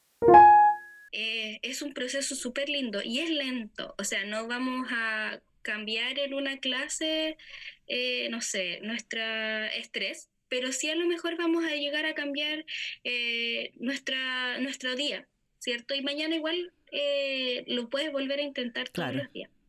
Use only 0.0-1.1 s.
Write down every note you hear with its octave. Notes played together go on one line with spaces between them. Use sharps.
A#4
F4
G#5